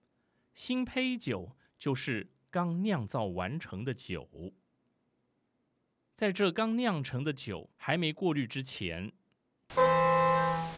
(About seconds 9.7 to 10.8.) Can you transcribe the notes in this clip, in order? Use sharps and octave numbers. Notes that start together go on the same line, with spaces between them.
E3 C5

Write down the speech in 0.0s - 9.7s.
新醅酒就是刚酿造完成的酒。在这刚酿成的酒还没过滤之前，